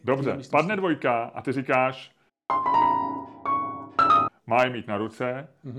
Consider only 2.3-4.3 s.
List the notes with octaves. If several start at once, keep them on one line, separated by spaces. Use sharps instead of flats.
C6
B5
A#5
B5
C#6
E6
D#6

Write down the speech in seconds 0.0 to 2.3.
Dobře, padne dvojka a ty říkáš,